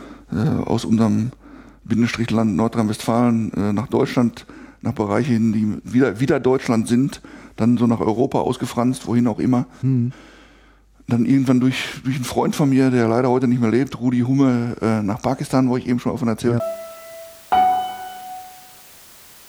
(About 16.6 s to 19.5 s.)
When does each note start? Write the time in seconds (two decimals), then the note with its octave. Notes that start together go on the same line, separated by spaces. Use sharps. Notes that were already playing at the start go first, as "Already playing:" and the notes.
Already playing: E5
17.52 F#5